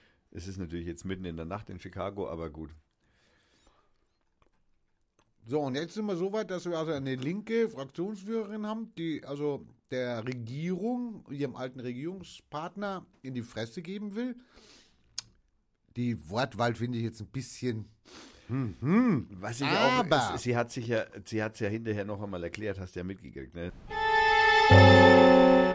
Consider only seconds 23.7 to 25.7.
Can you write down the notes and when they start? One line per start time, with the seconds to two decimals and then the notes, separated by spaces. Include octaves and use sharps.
23.93 G#4 A4 A6
24.71 G2 F#3 C4